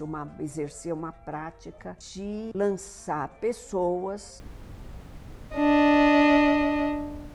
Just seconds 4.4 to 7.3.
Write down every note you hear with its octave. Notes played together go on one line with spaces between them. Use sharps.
D4 D#5